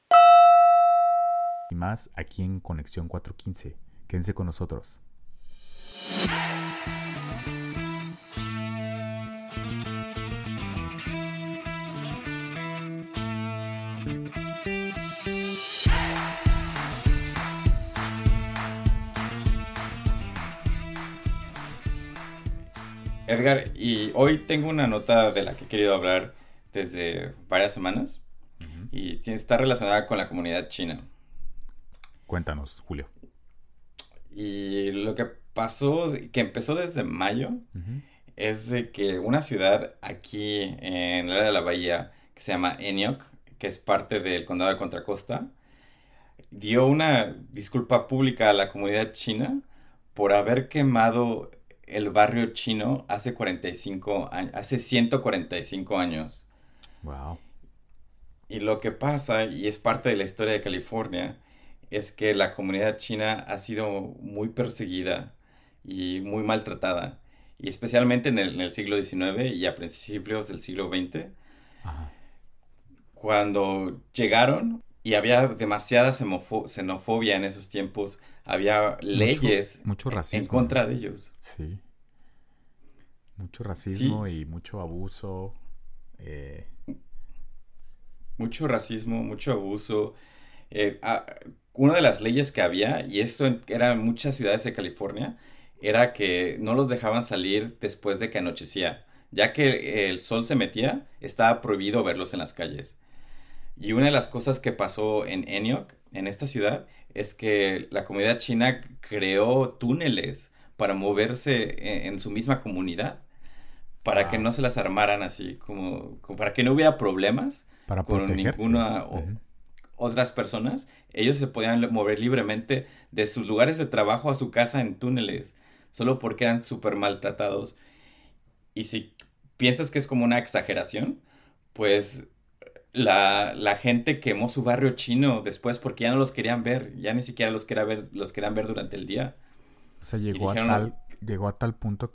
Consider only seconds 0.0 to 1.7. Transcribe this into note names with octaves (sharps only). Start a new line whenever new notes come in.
F5 E6